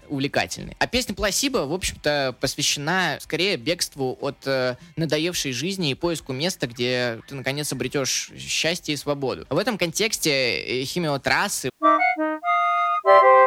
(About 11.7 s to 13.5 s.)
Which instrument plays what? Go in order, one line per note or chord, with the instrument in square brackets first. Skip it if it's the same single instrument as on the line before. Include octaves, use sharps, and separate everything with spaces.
[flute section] D#4 E5 D6
F5 F#5
D#4
F5 D#6
G4 D5 E5 C6
G4 C5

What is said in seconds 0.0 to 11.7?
увлекательный. А песня «Пласибо», в общем-то, посвящена скорее бегству от э, надоевшей жизни и поиску места, где ты, наконец, обретешь счастье и свободу. В этом контексте э, химиотрассы,